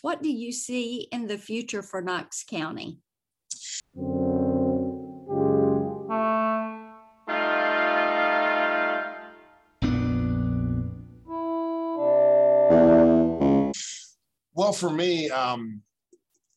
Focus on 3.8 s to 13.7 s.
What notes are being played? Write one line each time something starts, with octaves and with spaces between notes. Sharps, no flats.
F#2 D3 C4
F#2 C#3 G#3 F4 G4
A3
G3 A3 D#4 F4
A#1 F2 B3 D4
E4
C3 D4
E2
C#2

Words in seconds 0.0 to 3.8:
What do you see in the future for Knox County?